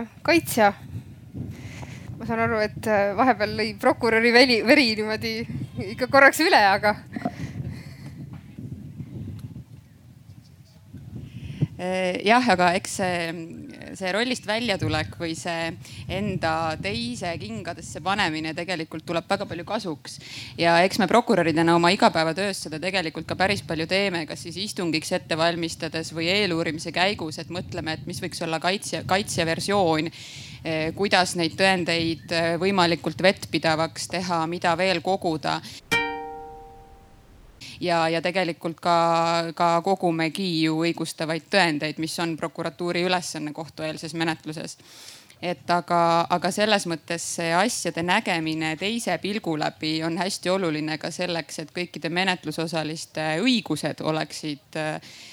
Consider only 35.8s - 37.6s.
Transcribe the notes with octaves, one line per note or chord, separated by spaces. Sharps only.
A#4 G5